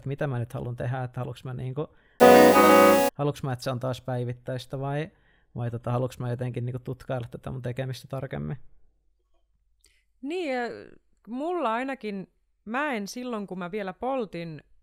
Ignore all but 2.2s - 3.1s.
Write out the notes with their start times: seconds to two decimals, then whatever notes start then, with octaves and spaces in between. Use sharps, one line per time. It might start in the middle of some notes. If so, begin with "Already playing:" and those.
Already playing: F#2 C#3 G#3 B3
2.33 D#4
2.53 G#2 F#3 B3 C#4
2.61 D#4
2.69 C#4
2.94 B3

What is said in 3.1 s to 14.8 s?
mä että se on taas päivittäistä vai, vai tota, haluanko mä jotenkin niin kuin tutkailla tätä mun tekemistä tarkemmin. Niin, mulla ainakin, mä en silloin kun mä vielä poltin,